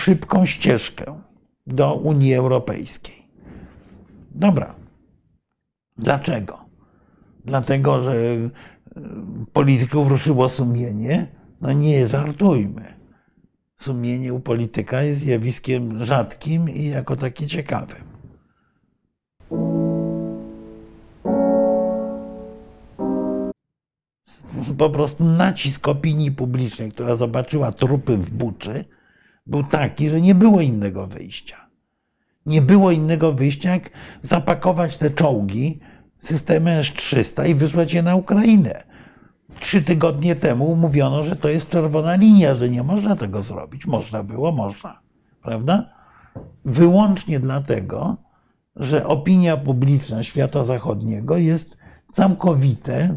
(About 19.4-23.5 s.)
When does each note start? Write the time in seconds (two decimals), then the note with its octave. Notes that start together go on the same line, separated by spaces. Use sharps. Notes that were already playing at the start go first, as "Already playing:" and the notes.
19.51 E3 A3 C#4 E4
21.25 F#3 A3 C#4 F#4
22.99 G3 C4 D#4